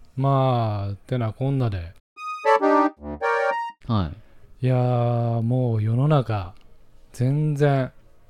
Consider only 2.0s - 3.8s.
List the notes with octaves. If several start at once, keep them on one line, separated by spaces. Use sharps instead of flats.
D#6
A4 C#5 D5 A5 B5
D4 D#4 G4
D2
A#4 C#5 D5 G5
A#5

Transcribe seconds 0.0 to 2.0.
まあてなこんなで。